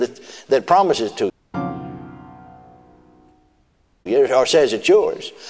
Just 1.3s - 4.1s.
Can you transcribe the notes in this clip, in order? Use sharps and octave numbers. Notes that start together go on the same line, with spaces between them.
B1 F2 C#3 F3 F5 D6